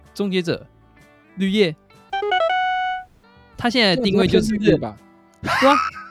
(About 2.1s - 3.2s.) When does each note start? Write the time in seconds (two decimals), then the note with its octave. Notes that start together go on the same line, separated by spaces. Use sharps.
2.13 G5
2.22 G#4
2.31 F#5
2.40 E5
2.49 F#5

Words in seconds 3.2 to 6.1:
他现在的定位就是绿叶吧？对啊。